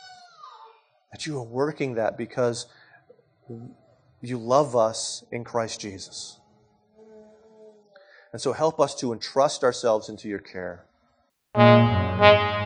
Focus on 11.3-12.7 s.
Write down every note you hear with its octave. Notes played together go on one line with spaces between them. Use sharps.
A#2 G#3
F#2
G#2 G#3